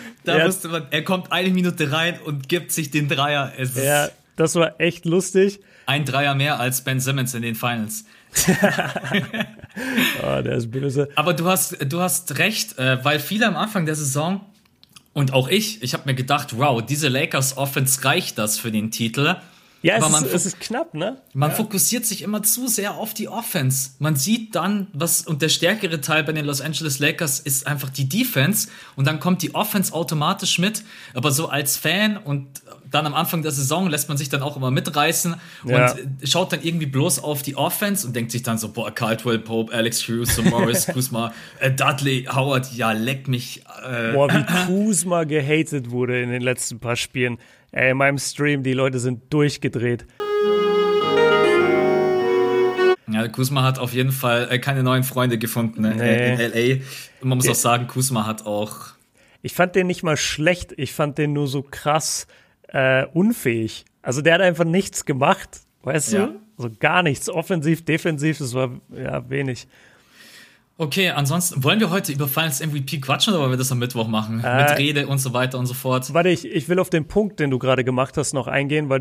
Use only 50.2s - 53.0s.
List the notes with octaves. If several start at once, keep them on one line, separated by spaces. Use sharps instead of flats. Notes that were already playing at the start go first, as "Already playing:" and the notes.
Already playing: G#4
F#2 F3 G#3
G#2 D#3 A#3 C#4 G#4
A#4
G#4
F4
G#2 D#3 A#3 C#4 F#4
B2 A#3 C#4
B2 A#3 C#4 F#4